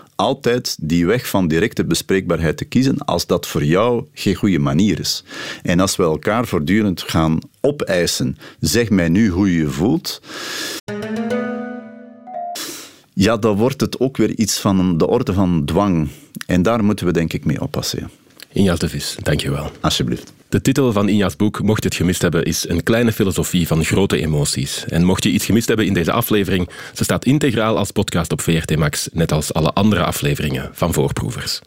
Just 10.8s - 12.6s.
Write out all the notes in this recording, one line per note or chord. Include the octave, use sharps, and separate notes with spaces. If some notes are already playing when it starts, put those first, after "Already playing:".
G#3
A3
A#3
B3 D5 E5
F#5
D#5 F5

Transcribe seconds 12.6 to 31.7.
ja, dan wordt het ook weer iets van de orde van dwang. En daar moeten we denk ik mee oppassen. Injas de Vis, dankjewel. Alsjeblieft. De titel van Inja's boek, mocht je het gemist hebben, is Een kleine filosofie van grote emoties. En mocht je iets gemist hebben in deze aflevering, ze staat integraal als podcast op VRT Max, net als alle andere afleveringen van Voorproevers.